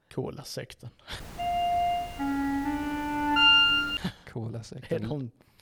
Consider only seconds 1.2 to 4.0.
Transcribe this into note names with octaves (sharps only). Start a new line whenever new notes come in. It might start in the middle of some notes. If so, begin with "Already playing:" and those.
F5
C#4
D4
F6